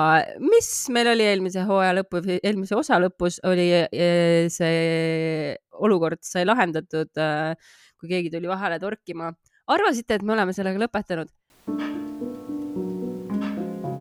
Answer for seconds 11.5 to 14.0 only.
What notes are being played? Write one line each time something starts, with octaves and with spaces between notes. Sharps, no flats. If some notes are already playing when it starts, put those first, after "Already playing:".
A3 D4
F4
B3
D4
F#3
B3
G#3 C#4
F3 F#4
C#3 F#4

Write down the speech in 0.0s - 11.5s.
mis meil oli eelmise hooaja lõpu, eelmise osa lõpus oli äh, see olukord sai lahendatud, äh, kui keegi tuli vahele torkima arvasite, et me oleme sellega lõpetanud?